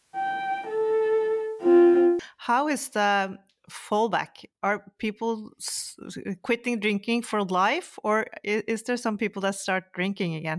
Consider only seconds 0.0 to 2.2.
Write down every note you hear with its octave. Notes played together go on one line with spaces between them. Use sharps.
G5
A4
C4 F4